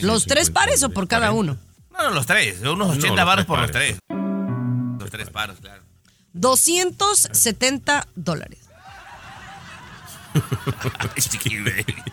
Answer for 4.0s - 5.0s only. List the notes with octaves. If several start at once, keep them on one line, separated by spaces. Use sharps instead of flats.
G3 C#4 E4
B2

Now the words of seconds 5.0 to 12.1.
los tres tres paros, claro. 270 dólares. Chiqui baby.